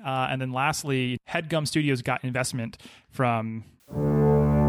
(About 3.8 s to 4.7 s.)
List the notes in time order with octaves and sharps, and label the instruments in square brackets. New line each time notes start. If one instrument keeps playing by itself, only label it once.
[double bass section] D2 D3